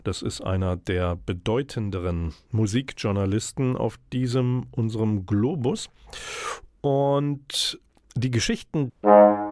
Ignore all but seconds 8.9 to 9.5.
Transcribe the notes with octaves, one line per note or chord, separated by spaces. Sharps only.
G#2